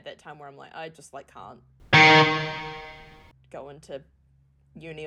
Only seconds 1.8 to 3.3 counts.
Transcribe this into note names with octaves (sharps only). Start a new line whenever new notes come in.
D#3